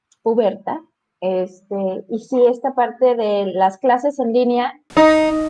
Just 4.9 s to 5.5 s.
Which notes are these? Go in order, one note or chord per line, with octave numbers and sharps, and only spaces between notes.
D#4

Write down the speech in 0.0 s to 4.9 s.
puberta, este, y sí, esta parte de las clases en línea,